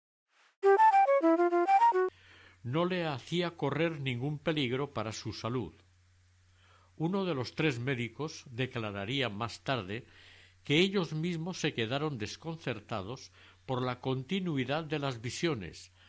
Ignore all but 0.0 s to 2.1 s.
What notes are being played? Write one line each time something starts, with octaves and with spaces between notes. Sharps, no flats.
G4
A5
G5
C#5
E4
F4
F4
G5
A#5
F#4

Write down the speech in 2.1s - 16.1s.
no le hacía correr ningún peligro para su salud. Uno de los tres médicos declararía más tarde que ellos mismos se quedaron desconcertados por la continuidad de las visiones,